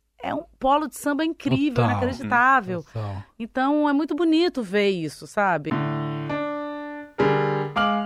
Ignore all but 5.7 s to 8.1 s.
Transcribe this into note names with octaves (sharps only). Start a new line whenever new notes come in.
A2 D3
D4
D3 G3 G#4 A#4
G#3 F5 D6 F6 F#7